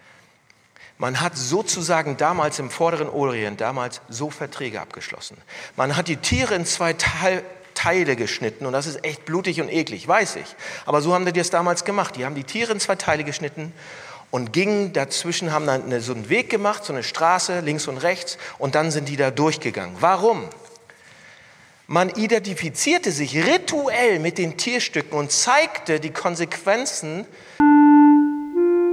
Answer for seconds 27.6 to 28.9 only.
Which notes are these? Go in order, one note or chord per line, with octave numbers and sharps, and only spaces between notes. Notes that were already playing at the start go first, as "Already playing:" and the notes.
Already playing: D4
F4